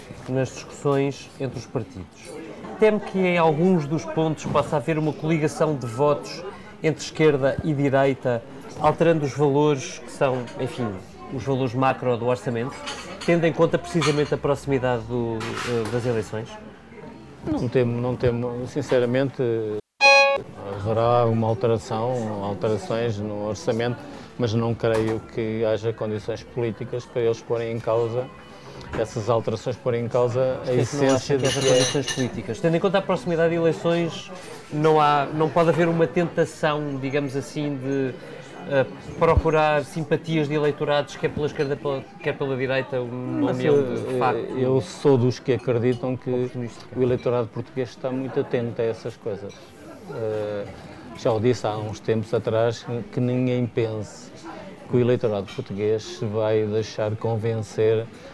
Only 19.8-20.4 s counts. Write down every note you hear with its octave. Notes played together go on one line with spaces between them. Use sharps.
C#5 G#5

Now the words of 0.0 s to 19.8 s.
nas discussões entre os partidos. Teme que em alguns dos pontos possa haver uma coligação de votos entre esquerda e direita, alterando os valores que são, enfim, os valores macro do orçamento, tendo em conta precisamente a proximidade do, eh, das eleições? Não temo, não temo, sinceramente,